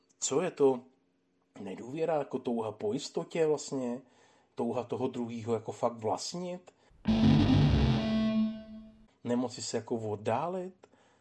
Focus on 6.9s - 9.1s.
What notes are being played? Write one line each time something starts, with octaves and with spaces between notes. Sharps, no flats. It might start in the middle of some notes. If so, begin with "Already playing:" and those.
G1 A3
G2 D3 C4
G1 D4
C4
G2 D3 A3
C2
C3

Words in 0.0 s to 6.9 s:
co je to nedůvěra, jako touha po jistotě vlastně, touha toho druhého jako fakt vlastnit,